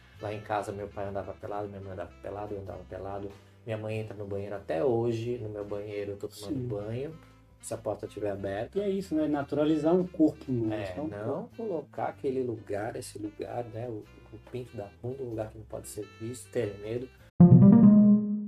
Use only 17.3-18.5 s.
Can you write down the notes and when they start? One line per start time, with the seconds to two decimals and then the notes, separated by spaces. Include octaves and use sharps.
17.40 F3
17.51 B2
17.62 G3
17.72 A#3
17.83 G#3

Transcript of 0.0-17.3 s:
Lá em casa meu pai andava pelado, minha mãe andava pelado, eu andava pelado. Minha mãe entra no banheiro até hoje, no meu banheiro eu tô tomando Sim. banho, se a porta estiver aberta. E é isso, né? Naturalizar um corpo nu. É, um não colocar aquele lugar, esse lugar, né? O, o pinto da bunda, um lugar que não pode ser visto, ter medo,